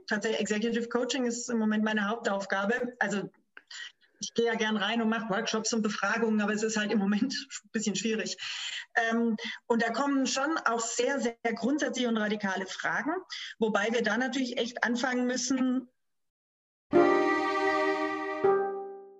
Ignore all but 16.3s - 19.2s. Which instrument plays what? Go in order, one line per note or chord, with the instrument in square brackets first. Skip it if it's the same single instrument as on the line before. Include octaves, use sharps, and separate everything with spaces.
[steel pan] D4 F4 G#4 [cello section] D#4 G4
[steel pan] G4 G#4